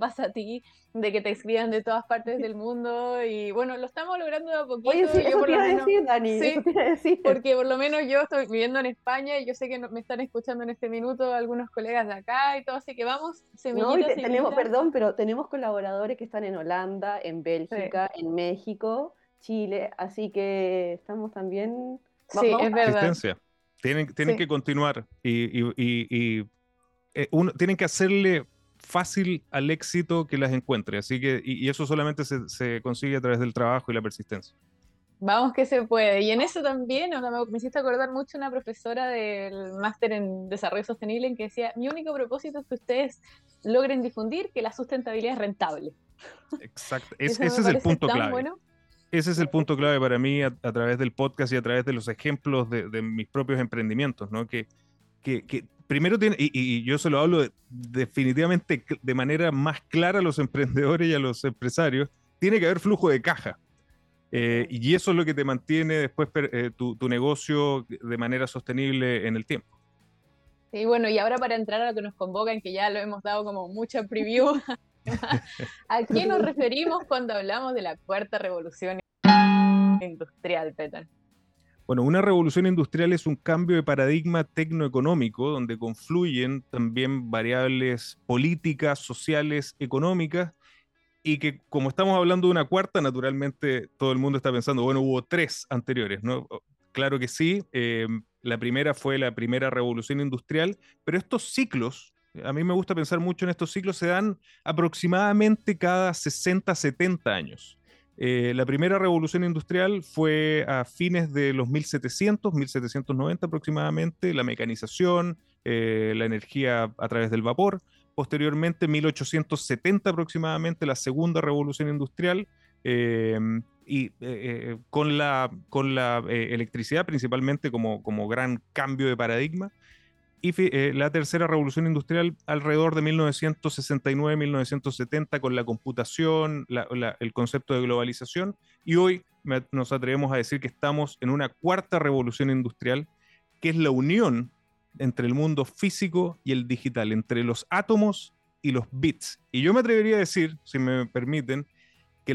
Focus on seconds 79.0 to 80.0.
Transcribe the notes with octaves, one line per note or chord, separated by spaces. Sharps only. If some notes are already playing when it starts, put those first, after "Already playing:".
G3 G#5